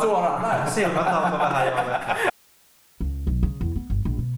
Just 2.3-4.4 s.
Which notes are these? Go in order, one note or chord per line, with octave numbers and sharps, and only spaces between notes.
C#2
B1
C#3
E2
B3
G1
A#1
B2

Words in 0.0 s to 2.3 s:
suoraan. Näin. Silmätauko vähän joo.